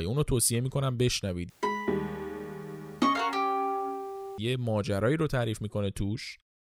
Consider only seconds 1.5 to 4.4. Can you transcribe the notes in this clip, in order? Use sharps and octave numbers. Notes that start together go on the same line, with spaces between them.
G#3 B5
D#2 G3 G#3
C#4 D#5 C#6
F#4 A#4 F5
G4